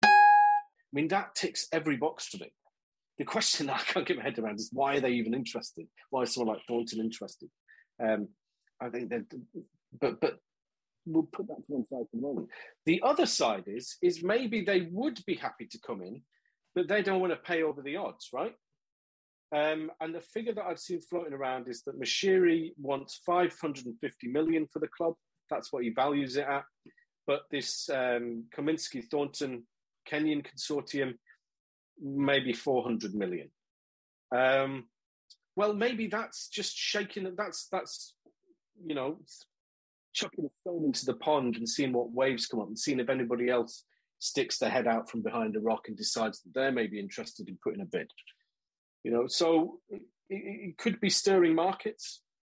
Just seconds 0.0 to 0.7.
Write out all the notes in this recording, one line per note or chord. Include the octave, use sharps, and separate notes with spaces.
G#5